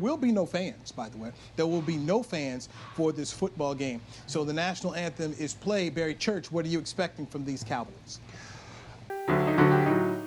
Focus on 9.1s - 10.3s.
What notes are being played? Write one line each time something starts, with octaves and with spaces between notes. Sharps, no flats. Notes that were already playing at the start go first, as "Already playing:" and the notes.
Already playing: G4
D2 D3 F#3
D#4
D2 D3 F#3 F#4
G4
A2 F#3 D#4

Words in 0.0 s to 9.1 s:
will be no fans, by the way? There will be no fans for this football game. So, the national anthem is played. Barry Church, what are you expecting from these Cowboys?